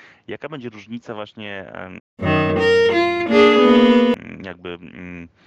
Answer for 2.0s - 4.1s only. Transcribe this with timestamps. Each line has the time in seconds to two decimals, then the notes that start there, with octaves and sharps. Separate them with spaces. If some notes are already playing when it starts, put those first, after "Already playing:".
2.20 F#2 D#3
2.59 A#4
2.93 F4
3.28 A#3 D4 G#4
3.59 A#3 B3